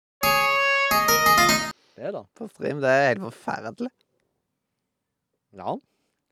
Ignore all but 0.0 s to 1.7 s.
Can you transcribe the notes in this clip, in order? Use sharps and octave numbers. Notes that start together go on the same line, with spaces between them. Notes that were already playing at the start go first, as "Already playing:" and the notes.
G#4 C#5
G#4 D#5
A#4
G#4
F4
D#4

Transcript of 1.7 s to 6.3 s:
det er det. På stream. Det er helt forferdelig. Ja.